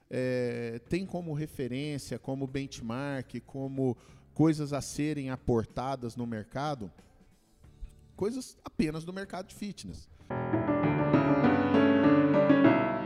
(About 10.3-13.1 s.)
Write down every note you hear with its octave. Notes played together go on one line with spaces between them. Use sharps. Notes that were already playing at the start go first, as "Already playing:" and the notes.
Already playing: E1
E1 E4
D4
D2
D4
C#3 E4
D4
G2 B3
A3 C#4
D3 D4
G3 D4
C#4
B1 E4